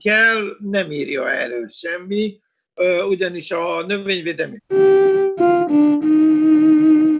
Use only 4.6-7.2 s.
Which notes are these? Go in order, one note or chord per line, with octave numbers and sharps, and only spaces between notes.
G4
F4
D4
D#4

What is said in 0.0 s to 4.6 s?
kell, nem írja elő semmi, ugyanis a növényvédelmi